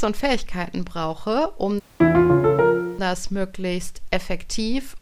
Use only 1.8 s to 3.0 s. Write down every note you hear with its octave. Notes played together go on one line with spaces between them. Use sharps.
E2 E4
F4
C#3 F4
A4
F3 A#4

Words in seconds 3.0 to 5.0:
das möglichst effektiv